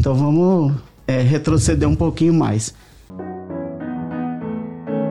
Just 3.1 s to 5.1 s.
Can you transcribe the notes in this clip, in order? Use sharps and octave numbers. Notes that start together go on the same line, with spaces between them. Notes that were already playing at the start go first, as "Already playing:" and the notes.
Already playing: F#2
D#4 F#4
E2 C#4 E4
B3 D#4
E2
B3 D#4
E2 A3
D#3 A3 C#4